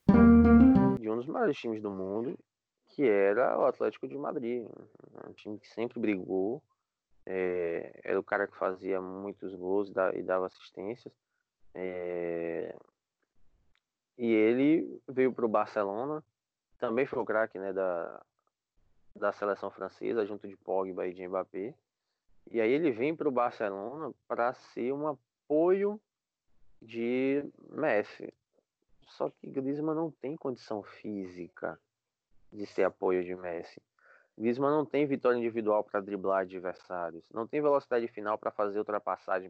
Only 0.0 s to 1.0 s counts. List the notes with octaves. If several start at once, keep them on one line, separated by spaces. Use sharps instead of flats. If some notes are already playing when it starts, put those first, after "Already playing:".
G3
D#2 A#3
A#3
C4
C3 G3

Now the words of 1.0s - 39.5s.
de um dos maiores times do mundo, que era o Atlético de Madrid, um time que sempre brigou, é, era o cara que fazia muitos gols e dava assistências. É... E ele veio para o Barcelona, também foi o craque né, da, da seleção francesa, junto de Pogba e de Mbappé. E aí ele vem para o Barcelona para ser um apoio de Messi. Só que Griezmann não tem condição física de ser apoio de Messi. Griezmann não tem vitória individual para driblar adversários, não tem velocidade final para fazer ultrapassagem